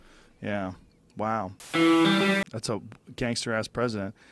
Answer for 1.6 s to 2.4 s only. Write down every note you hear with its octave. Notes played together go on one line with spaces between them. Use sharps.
E3
G3
G3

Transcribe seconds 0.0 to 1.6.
Yeah. Wow.